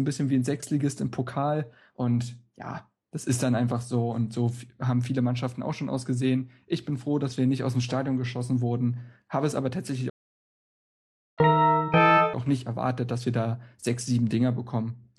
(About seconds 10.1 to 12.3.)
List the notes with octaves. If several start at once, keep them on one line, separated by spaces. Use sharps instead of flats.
D#3 A#4 E5 A#5
E3 A4 D#5 G5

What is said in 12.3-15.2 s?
auch nicht erwartet, dass wir da sechs, sieben Dinger bekommen.